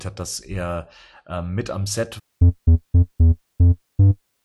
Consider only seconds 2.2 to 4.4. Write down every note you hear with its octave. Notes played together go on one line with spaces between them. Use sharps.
F2
E2
F2
E2
F2
G2